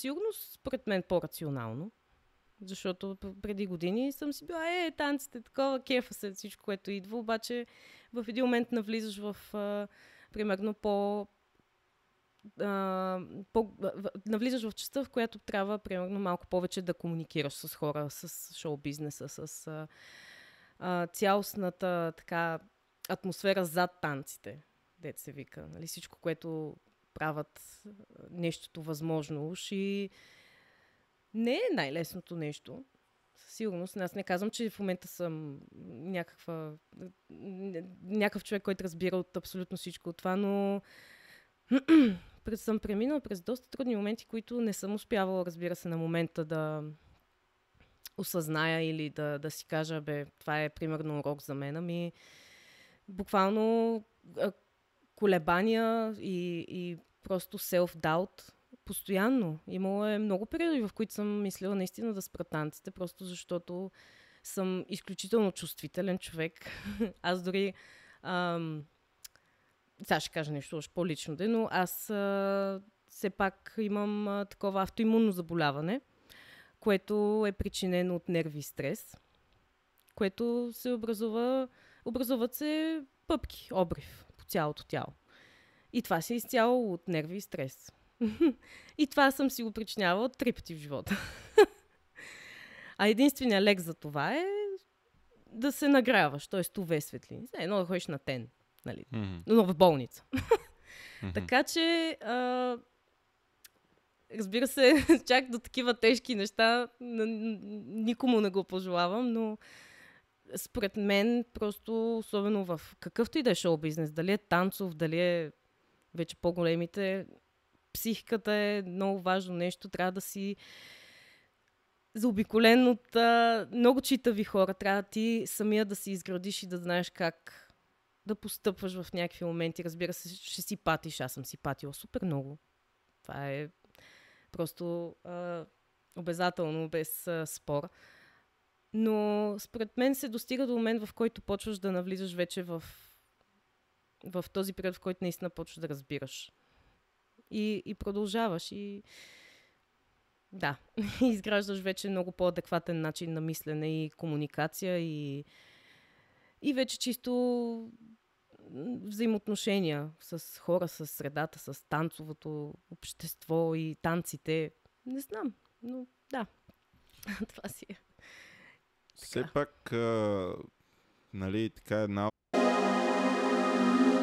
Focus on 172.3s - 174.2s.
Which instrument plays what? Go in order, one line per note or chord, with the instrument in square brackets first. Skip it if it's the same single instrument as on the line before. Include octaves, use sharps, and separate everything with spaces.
[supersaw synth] G3 B3 C4 F4 G#4 D#5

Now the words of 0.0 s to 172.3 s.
сигурност, според мен, по-рационално. Защото преди години съм си била, е, танците, такова, кефа се всичко, което идва, обаче в един момент навлизаш в, а, примерно, по, по, навлизаш в частта, в която трябва, примерно, малко повече да комуникираш с хора, с шоу-бизнеса, с а, а, цялостната така атмосфера зад танците, дет се вика. Нали? Всичко, което правят нещото възможно уж и не е най-лесното нещо. Със сигурност. Аз не казвам, че в момента съм някаква, някакъв човек, който разбира от абсолютно всичко от това, но съм преминала през доста трудни моменти, които не съм успявала, разбира се, на момента да осъзная или да, да си кажа, бе, това е примерно урок за мен. Ами, буквално колебания и, и просто self-doubt постоянно. Имало е много периоди, в които съм мислила наистина да спра танците, просто защото съм изключително чувствителен човек. Аз дори... Ам, сега ще кажа нещо още по-лично, но аз а, все пак имам а, такова автоимунно заболяване, което е причинено от нерви и стрес, което се образува... Образуват се пъпки, обрив по цялото тяло. И това се изцяло от нерви и стрес. и това съм си го причинявала три пъти в живота. а единствения лек за това е да се нагряваш, т.е. уве светлини. Едно да ходиш на тен, нали? Mm-hmm. но в болница. mm-hmm. Така че, а, разбира се, чак до такива тежки неща никому не го пожелавам, но според мен просто, особено в какъвто и да е шоу бизнес, дали е танцов, дали е вече по-големите, психиката е много важно нещо. Трябва да си заобиколен от а, много читави хора. Трябва ти самия да си изградиш и да знаеш как да постъпваш в някакви моменти. Разбира се, ще си патиш. Аз съм си патила супер много. Това е просто а, обязателно, без а, спор. Но според мен се достига до момент, в който почваш да навлизаш вече в, в този период, в който наистина почваш да разбираш и, и продължаваш. И да, изграждаш вече много по-адекватен начин на мислене и комуникация и, и вече чисто взаимоотношения с хора, с средата, с танцовото общество и танците. Не знам, но да, това си е. Все пак, а, нали, така една